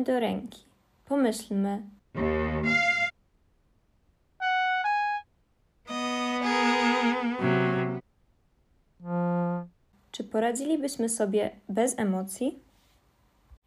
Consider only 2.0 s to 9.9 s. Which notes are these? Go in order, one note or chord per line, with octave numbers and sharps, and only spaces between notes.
D#2
F5
F#5
G#5
B3 D#5
G#4 A#4
C3 F#3
F3